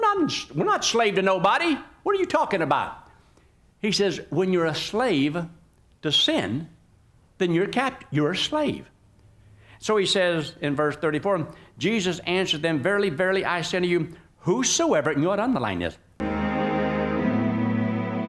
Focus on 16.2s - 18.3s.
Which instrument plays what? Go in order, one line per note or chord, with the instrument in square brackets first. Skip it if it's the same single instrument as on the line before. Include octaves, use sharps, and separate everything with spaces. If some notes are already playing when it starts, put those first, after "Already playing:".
Already playing: [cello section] D#2 D#3 G#3 C4
A2 F#3 B3 E4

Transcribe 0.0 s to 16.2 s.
not, we're not slave to nobody. What are you talking about? He says, when you're a slave to sin, then you're capt- you're a slave. So he says in verse 34, Jesus answered them, Verily, verily, I say to you, whosoever, and you ought to underline this,